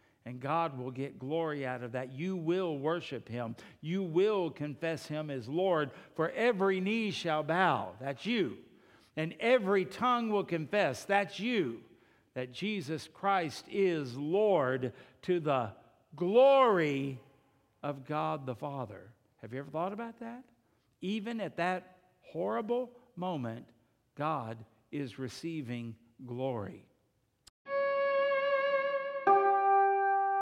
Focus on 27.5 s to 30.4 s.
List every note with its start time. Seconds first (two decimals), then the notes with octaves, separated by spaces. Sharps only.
27.68 C#5
29.27 G4